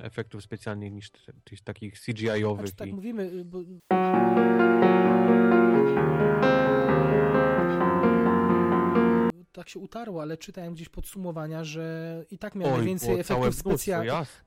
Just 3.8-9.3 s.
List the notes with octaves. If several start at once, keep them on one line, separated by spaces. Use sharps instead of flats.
F#3
A#2
A#3
F4
F#3
A#2
A#3
F4
C#3
D#2
G#3
C4
C#3
D#2
G#3
C4
F3
F#2
A#3
F#2
F3
F#2
A#3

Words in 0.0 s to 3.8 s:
Efektów specjalnych niż tych takich CGI-owych. Znaczy, tak i... mówimy, bo